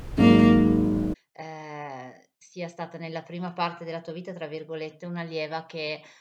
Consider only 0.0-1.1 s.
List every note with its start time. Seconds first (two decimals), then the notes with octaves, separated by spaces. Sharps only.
0.17 G#1 G#2 F#3 A#3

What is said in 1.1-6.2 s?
eh, sia stata nella prima parte della tua vita, tra virgolette, un'allieva che